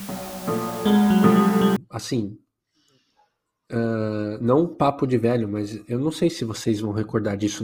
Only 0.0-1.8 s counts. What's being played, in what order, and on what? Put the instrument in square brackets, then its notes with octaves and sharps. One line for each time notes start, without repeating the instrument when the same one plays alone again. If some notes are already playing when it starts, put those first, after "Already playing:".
Already playing: [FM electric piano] G3
[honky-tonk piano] B1
A#2 F3 A3
[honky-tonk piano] C2 [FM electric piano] G#3
[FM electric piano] F#3
[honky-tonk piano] C3 F3 A3
[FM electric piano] G3
G3